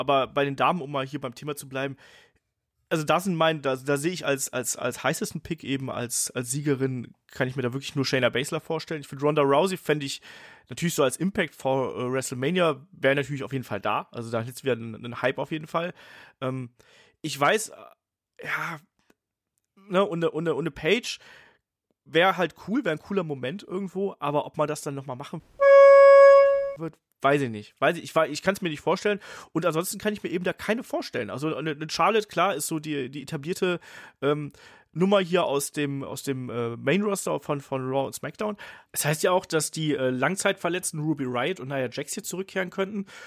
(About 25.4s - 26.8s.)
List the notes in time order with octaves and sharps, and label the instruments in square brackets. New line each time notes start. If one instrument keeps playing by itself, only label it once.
[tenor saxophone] C#5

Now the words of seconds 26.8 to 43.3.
wird, weiß ich nicht. Weiß ich, ich, ich kann es mir nicht vorstellen. Und ansonsten kann ich mir eben da keine vorstellen. Also eine, eine Charlotte, klar, ist so die, die etablierte ähm, Nummer hier aus dem, aus dem äh, Main Roster von, von Raw und SmackDown. Das heißt ja auch, dass die äh, langzeitverletzten Ruby Riot und Nia Jax hier zurückkehren könnten.